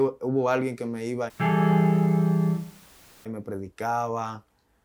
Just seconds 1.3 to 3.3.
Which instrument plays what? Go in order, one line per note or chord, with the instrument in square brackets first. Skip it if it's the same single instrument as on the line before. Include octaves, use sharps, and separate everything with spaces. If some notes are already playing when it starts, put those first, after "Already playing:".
[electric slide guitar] E3 G3 G#4 A4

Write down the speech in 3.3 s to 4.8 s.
y me predicaba.